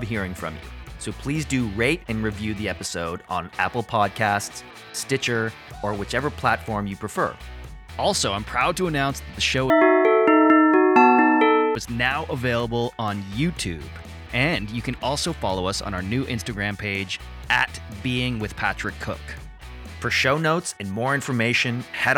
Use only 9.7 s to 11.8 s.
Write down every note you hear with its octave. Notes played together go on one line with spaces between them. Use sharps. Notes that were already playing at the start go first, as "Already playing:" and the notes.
Already playing: D#4 E5
F#4
A4
D#4
D#4
F#4
B3 A5
D#4
A4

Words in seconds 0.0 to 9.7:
hearing from you. So please do rate and review the episode on Apple Podcasts, Stitcher, or whichever platform you prefer. Also, I'm proud to announce that the show